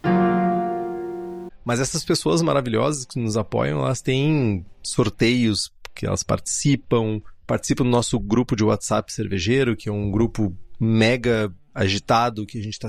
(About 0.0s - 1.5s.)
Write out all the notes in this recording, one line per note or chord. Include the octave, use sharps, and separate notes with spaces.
F#3 A#3 F4